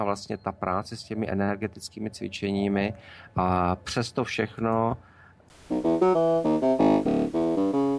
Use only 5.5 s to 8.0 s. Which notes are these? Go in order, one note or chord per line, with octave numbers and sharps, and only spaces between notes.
B1
E2
F#3
E3
D#2
C3
G#1
D1
E2
G2
C#3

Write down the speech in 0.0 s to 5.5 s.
vlastně ta práce s těmi energetickými cvičeními a přesto všechno